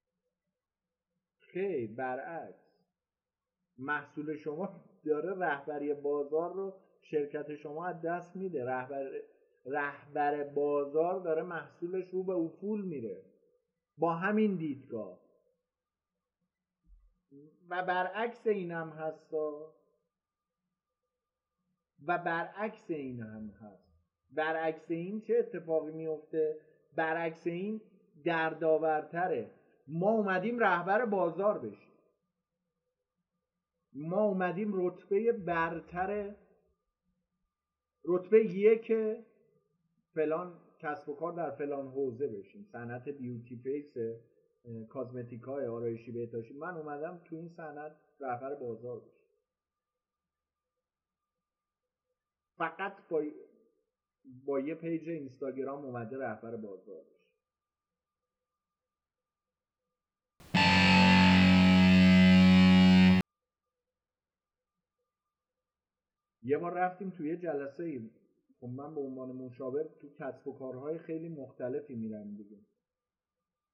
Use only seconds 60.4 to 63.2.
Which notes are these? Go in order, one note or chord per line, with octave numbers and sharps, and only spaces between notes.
F#2 A5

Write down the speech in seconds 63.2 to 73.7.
یه بار رفتیم توی جلسه ای خب من به عنوان مشاور تو کسب و کارهای خیلی مختلفی میرم دیگه.